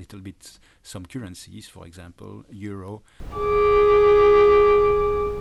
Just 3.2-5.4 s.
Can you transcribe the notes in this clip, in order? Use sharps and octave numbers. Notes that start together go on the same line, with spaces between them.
G#4 D6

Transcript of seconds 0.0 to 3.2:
little bit some currencies. For example, euro,